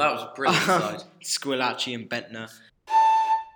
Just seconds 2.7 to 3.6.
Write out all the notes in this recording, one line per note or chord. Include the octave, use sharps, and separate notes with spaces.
A5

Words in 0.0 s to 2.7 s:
That was a brilliant side. Squillaci and Bendtner.